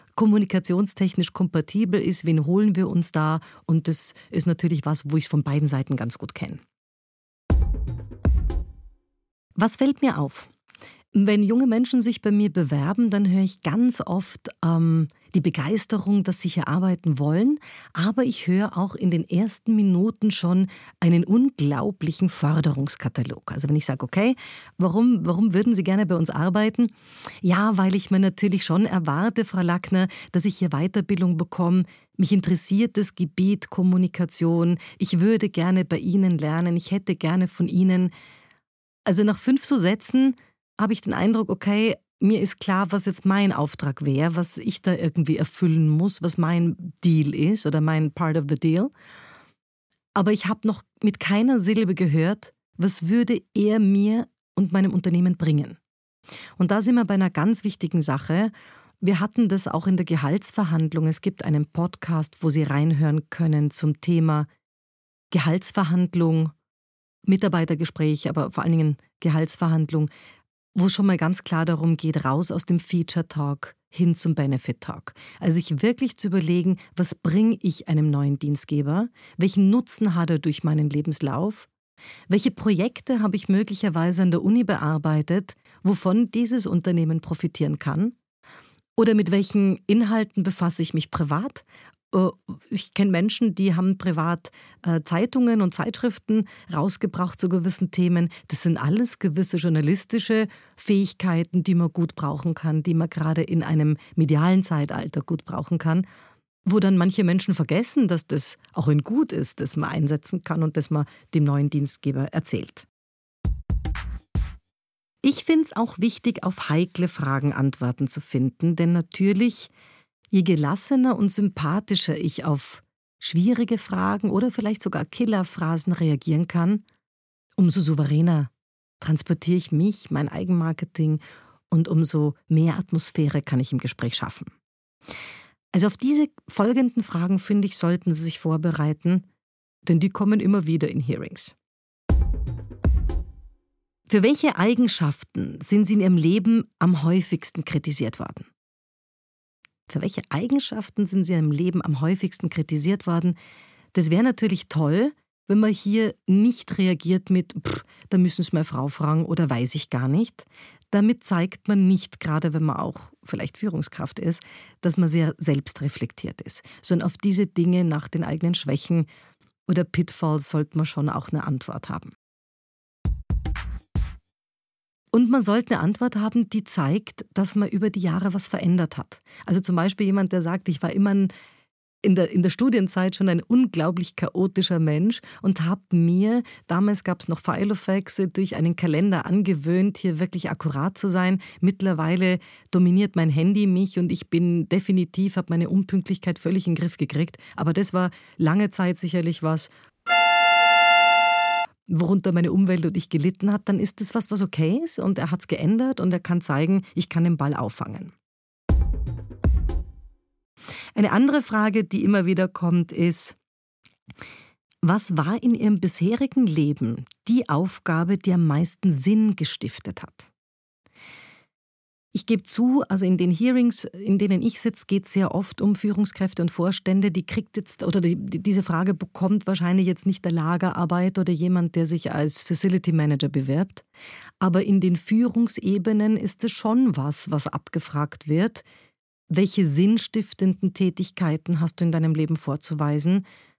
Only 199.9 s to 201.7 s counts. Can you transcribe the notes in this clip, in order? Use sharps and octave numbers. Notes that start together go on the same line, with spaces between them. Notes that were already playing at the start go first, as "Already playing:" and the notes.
F5 A5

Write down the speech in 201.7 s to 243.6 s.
worunter meine Umwelt und ich gelitten hat, dann ist das was, was okay ist und er hat es geändert und er kann zeigen, ich kann den Ball auffangen. Eine andere Frage, die immer wieder kommt, ist, was war in Ihrem bisherigen Leben die Aufgabe, die am meisten Sinn gestiftet hat? Ich gebe zu, also in den Hearings, in denen ich sitze, geht es sehr oft um Führungskräfte und Vorstände. Die kriegt jetzt, oder die, diese Frage bekommt wahrscheinlich jetzt nicht der Lagerarbeit oder jemand, der sich als Facility Manager bewirbt. Aber in den Führungsebenen ist es schon was, was abgefragt wird. Welche sinnstiftenden Tätigkeiten hast du in deinem Leben vorzuweisen?